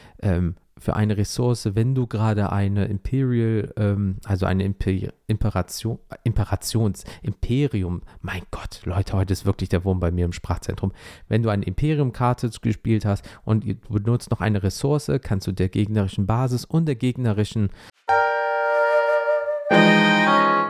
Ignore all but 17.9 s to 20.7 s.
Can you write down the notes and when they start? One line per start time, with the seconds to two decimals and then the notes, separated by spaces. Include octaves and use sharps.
18.09 A#4 D5 G5
19.71 E3 F3 G#3 D#4 D#5 G5
20.27 C#4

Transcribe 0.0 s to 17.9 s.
ähm, für eine Ressource, wenn du gerade eine Imperial, ähm, also eine Imper Imperation, Imperations, Imperium, mein Gott, Leute, heute ist wirklich der Wurm bei mir im Sprachzentrum. Wenn du eine Imperium-Karte gespielt hast und du benutzt noch eine Ressource, kannst du der gegnerischen Basis und der gegnerischen,